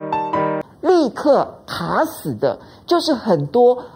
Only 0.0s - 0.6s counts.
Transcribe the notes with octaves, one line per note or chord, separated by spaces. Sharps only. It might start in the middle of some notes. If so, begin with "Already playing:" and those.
Already playing: D#3 G3 D#4
A5
D#3 G3 D#4 B5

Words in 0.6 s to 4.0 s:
立刻卡死的，就是很多